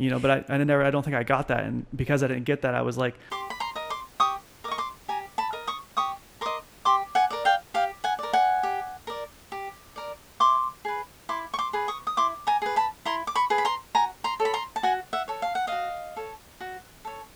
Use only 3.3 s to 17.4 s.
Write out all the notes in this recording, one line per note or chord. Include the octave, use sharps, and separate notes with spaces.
G4 C6 D6
B5
A#5 C6
A#4 D#5
C6 D6
G4 C#6 D#6
A#4 D#5 C#6 D6
C6 D6
G4 G#5 A#5
A5 B5
A#4 D#5
C#6 D#6
G4 C#6 D#6
A#4 D#5 C6 D6
G4 C6 D6
F#5 G#5
A#4 D5
F5 G5
G4 F5 G5
F#5 G#5
A#4 D5
F#5 G#5
G4
A#4 D5
G4
A#4 D5
E4 C6 D6
G#4 B4
E4 C6 D6
C#6
C6 D6
G#4 B4
C#6 D#6
D#6
E4 C6 D6
G#5 A#5
G#4 B4
A5 B5
E4 A#5 C6
D6
B5 C#6
G#4 B4
B5
A#5 C6
F#4 G#5 A#5
A#5 C6
A4 C#5
B5
A#5 C6
A5
F#4 F#5 G#5
E5 F#5
A4 C#5
F5
F#5
F#4 D#5 F5
A4 C#5
F#4
A4 C#5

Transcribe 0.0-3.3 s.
You know but i, I never i don't think i got that. And because i didn't get that i was like